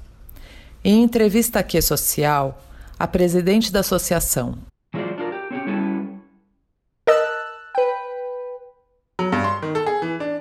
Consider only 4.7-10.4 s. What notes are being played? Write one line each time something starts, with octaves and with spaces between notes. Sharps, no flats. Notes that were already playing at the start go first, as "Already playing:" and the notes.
E3 F#3 G#3 F4 C5 D5
D4 F4 A#4
G4
C4 C#4 F#4 G4
G3 C#4 E4 F#4 A4 B4
A#4 D#5 A5 E6 F#6
B4 G5
F#3
G2
C6
D#3
A4
G#4
E3
D4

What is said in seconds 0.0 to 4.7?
Em entrevista aqui social, a presidente da associação,